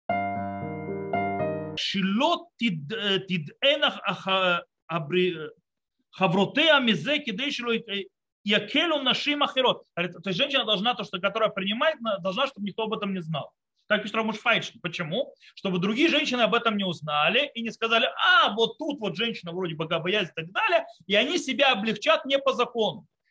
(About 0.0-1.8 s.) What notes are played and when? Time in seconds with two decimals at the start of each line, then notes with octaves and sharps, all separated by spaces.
0.09 G2 F5
0.36 G2
0.62 D#3
0.88 G3
1.13 G2 F5
1.39 D#3 D#5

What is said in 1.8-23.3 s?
Шилот тидэнах хавротеа мизе кидейшило якелю нашим ахирот. То есть женщина должна, то, что, которая принимает, должна, чтобы никто об этом не знал. Так пишет Рамуш Файшин. Почему? Чтобы другие женщины об этом не узнали и не сказали, а, вот тут вот женщина вроде богобоязнь и так далее, и они себя облегчат не по закону.